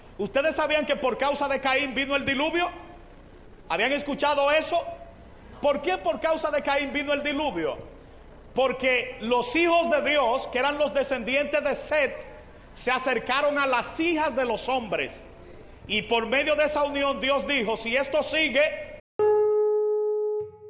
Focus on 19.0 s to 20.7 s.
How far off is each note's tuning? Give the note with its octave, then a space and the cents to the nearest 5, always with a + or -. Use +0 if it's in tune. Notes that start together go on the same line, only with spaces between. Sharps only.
G#4 +30